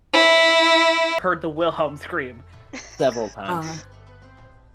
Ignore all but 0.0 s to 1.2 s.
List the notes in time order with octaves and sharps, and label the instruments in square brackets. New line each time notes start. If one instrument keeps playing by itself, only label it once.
[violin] E4